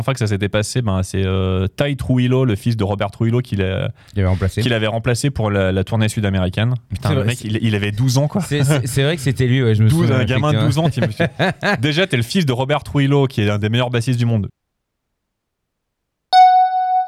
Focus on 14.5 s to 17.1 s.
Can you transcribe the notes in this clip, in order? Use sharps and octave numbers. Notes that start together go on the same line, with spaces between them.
F#5